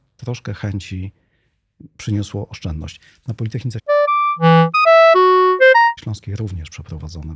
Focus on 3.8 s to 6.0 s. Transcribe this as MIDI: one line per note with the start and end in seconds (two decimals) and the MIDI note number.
3.89 4.07 74
4.08 4.32 86
4.39 4.64 52
4.75 4.82 87
4.86 5.15 76
5.15 5.54 66
5.61 5.73 72
5.75 5.88 82